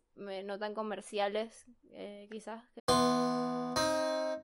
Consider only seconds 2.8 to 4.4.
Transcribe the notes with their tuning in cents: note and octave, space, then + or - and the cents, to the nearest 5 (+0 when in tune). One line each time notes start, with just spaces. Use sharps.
E3 -20 B3 +0 C6 -5
C4 +25 D#4 +15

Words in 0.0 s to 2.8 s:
eh, no tan comerciales, eh, quizás.